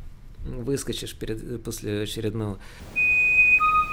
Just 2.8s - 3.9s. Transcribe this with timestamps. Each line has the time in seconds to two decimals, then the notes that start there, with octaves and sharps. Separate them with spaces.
2.96 D#7
3.60 D#6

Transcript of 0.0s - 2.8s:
выскочишь перед, после очередного